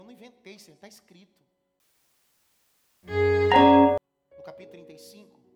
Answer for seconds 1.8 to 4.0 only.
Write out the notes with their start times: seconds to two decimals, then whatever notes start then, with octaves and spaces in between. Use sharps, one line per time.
3.06 F#2 G#4
3.52 C#4 C5 D5 F#5 A#5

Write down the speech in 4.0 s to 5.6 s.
No capítulo 35